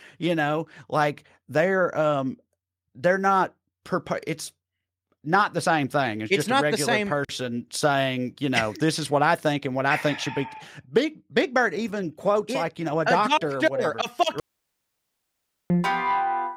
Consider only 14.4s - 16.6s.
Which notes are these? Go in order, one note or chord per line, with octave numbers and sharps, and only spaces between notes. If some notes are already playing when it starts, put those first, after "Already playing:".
F3
B3 F4 G4 B5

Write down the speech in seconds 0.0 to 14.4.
you know like they're um they're not perpo- it's not the same thing it's, It's just a regular person saying you know this is what i think and what i think should be big big bird even quotes It- like you know a doctor, or whatever a fucking